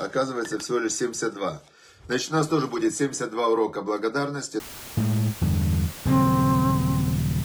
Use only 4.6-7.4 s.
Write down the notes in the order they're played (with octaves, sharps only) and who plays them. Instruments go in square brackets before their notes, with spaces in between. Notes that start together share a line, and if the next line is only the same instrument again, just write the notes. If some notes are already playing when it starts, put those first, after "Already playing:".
[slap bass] A2 G#3
E2 G2 D3
[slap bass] D#1 C#3 F#3 [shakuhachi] C4